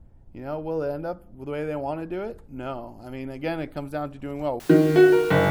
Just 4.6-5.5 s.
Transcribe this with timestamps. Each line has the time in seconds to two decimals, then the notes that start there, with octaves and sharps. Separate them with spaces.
4.70 D#3
4.96 F#4
5.12 A#4
5.30 F#1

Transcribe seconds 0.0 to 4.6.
You know, will it end up the way they want to do it? No. I mean, again, it comes down to doing well.